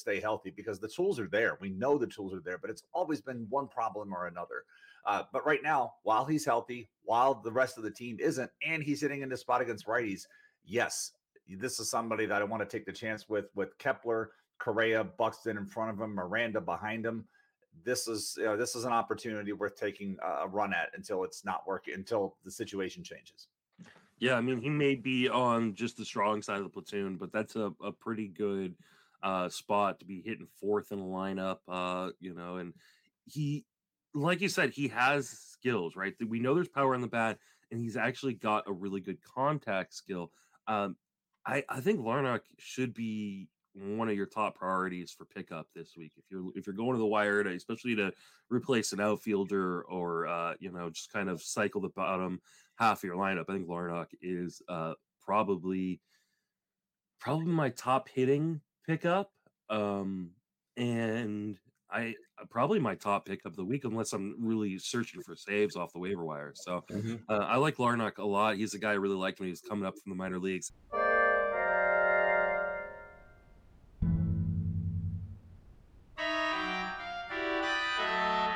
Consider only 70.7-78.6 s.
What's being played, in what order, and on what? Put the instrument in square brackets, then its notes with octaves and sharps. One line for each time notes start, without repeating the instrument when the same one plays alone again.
[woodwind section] G#3 A#3 C5 D5
F#3 G#3 C5 D5 F5 A#5
[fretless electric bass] G1 F2 E3 A3
[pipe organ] D#4 C#5 E5 A#5 B5
F#3 G5 D6
F5
E4 F#4 G4 D5
G5 B5 D#6 F#6 A6
F#3 A3 A4 D#5 E5 A5